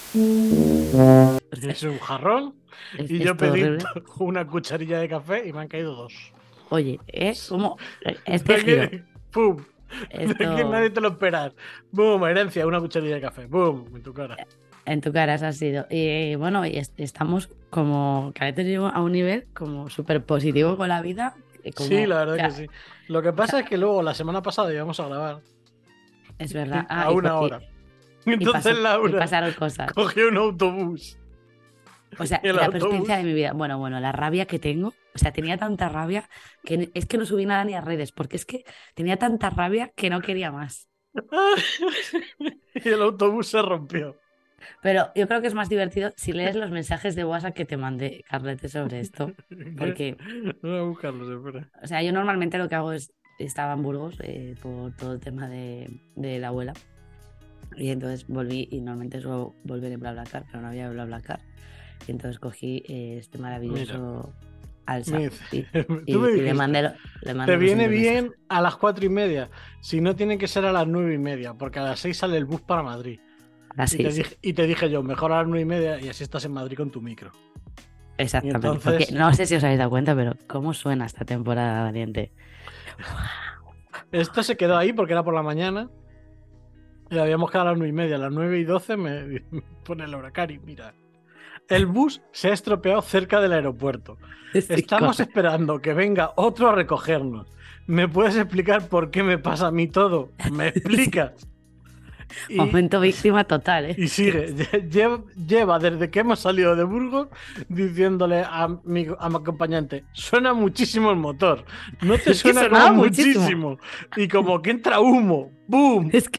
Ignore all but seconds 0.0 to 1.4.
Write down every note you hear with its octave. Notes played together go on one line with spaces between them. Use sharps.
A3
D#2
C3